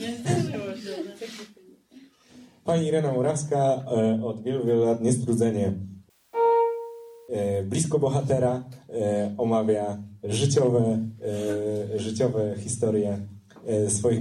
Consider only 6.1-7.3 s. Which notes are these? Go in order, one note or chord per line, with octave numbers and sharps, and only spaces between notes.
A#4